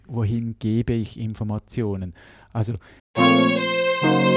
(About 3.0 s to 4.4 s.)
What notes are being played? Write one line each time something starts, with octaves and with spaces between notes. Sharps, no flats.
A#2 F3 A3 C4 F4 C#5
C5
C#3 F#3 A#3 D#4 F#4